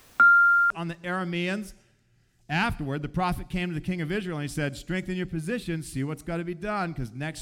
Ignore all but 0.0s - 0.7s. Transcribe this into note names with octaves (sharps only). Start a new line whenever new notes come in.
F6